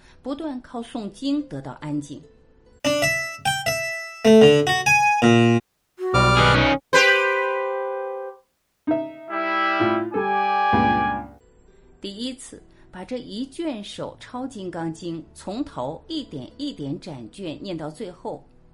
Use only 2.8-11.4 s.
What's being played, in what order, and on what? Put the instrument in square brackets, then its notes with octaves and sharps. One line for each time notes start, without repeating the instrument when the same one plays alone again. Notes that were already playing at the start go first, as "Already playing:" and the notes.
[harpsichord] D4
E5
G5
E5
A3
D3
F#4
G#5
A#2
[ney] F#4
[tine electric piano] B1 B2 [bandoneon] G3 D6 F6
[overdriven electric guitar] D#3 G#4 [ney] B4
[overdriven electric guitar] D#3 C#4
[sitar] G4 B4 C5
[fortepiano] D#4 E5
[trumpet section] G3 E4
[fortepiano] A2 F4
[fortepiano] G3 A4 [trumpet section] G4 D5 G#5
[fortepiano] C#2 G2 A#2